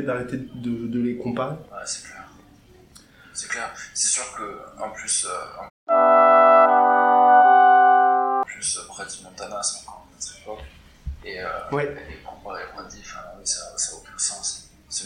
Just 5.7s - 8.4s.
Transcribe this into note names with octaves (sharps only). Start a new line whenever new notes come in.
B3 D4 G4 E5
F#5
C4 G4